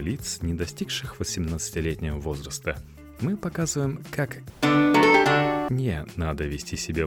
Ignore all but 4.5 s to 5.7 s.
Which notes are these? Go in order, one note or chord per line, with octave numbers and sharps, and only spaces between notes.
D3 B3 D4
F#3 A3
A4
G4
D3 D4 F#4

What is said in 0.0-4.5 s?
лиц, не достигших 18-летнего возраста. Мы показываем, как